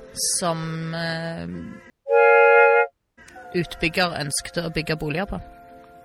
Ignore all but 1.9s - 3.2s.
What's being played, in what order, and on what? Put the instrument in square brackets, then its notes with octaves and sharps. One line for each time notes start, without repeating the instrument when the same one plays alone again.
[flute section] A#4 C#5 F5 G#5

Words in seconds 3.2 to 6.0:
utbygger ønsket å bygge boliger på.